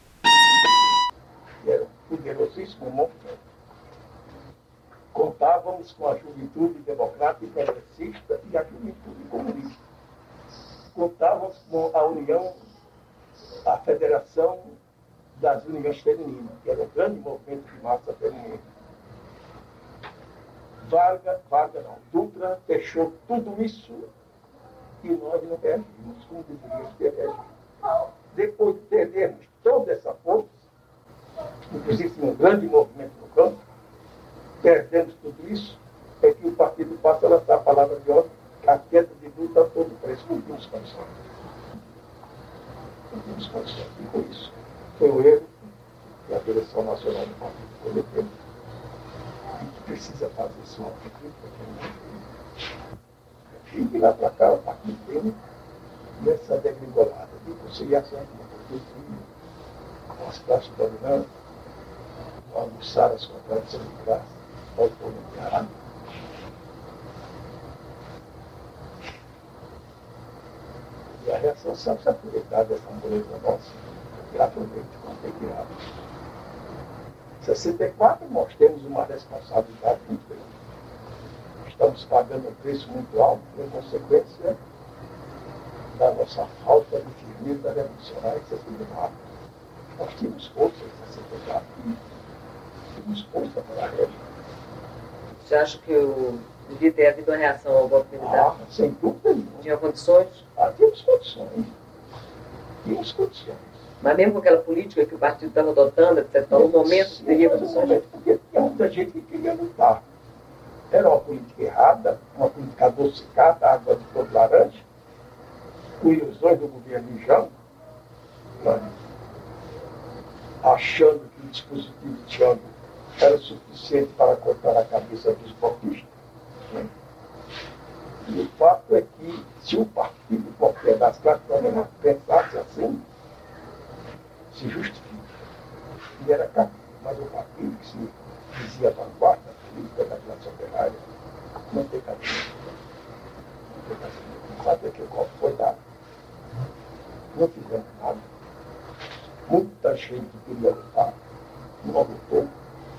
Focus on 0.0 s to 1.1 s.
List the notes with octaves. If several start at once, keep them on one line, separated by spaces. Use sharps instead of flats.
A#5 A#6
B5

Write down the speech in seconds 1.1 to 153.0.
era um poderosíssimo movimento. Contávamos com a juventude democrática progressista e a juventude comunista. Contávamos com a União, a Federação das Uniões Femininas, que era um grande movimento de massa feminina. Varga, Varga não, Dutra fechou tudo isso e nós não reagimos como deveríamos ter reagido. Depois de perdermos toda essa força, inclusive um grande movimento no campo, perdemos tudo isso, é que o partido passa a lançar a palavra de ordem, a queda de Dutra a todo preço. Não temos condições. Não temos condições. E por isso, foi o erro que a direção nacional do partido cometeu. E que precisa fazer sua crítica. E de lá para cá, o partido tem nessa degringolada de conciliação com o com as classes dominantes, almoçar as contradições de classe, ao povo enterrado. E a reação sempre se aproveitar dessa moleza nossa é criado. 64, nós temos uma responsabilidade muito grande. estamos pagando um preço muito alto, em consequência da nossa falta de firmeza revolucionária que se. Nós tínhamos para ser tocado, tínhamos força para a regra. Você acha que o, devia ter havido uma reação ao golpe militar? Ah, sem dúvida nenhuma. Tinha condições? Ah, tínhamos condições. Tínhamos condições. Mas mesmo com aquela política que o partido estava adotando, etc., no momento teria condições? Porque tinha muita gente que queria lutar. Era uma política errada, uma política adocicada, água de todo laranja, com ilusões do governo de Jango, né? achando que o dispositivo de Jango era suficiente para cortar a cabeça dos golpistas. Né? E o fato é que, se o partido qualquer das classes pensasse assim, se justifica. E era capaz, mas o partido que se dizia vanguarda política da classe operária não tem cabimento. Não tem. O fato é que o golpe foi dado. Não fizemos nada. Muita gente queria lutar, não lutou,